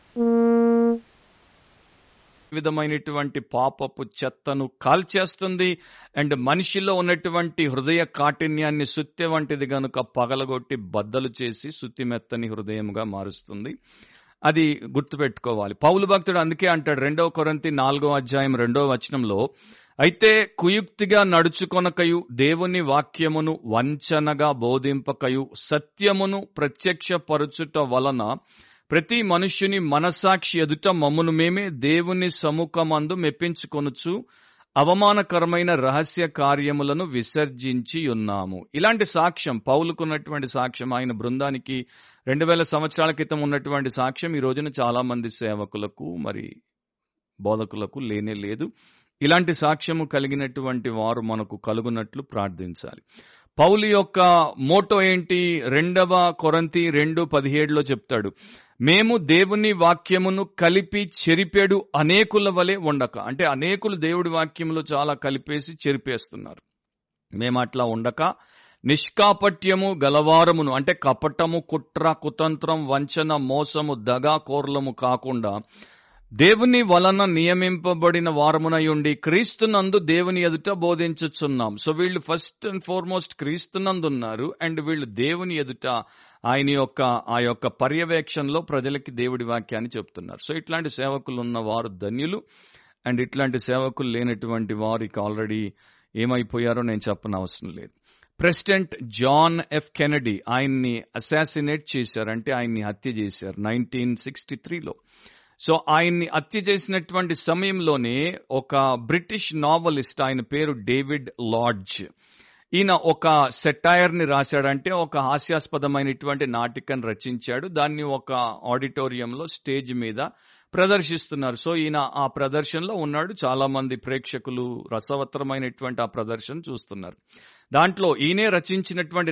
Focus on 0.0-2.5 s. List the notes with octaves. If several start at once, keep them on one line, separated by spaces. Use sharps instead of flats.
A#3